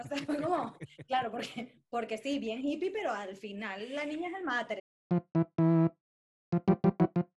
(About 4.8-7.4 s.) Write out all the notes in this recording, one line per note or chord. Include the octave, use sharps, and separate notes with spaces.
F3
E3
E3
F3
F3 G3
F3 G3
E3 F#3
F3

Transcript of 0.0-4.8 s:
O sea, fue como, claro, porque, porque sí, bien hippie, pero al final la niña es el máter.